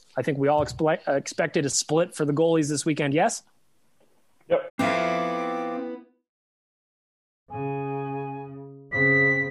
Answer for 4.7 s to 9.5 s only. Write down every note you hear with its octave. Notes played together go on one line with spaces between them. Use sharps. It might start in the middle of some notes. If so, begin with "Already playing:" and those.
B3 C4 E4 F5 D6
C#3 G#5
C#3 C4 B6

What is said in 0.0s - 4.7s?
I think we all expl- uh, expected a split for the goalies this weekend. Yes. Yep.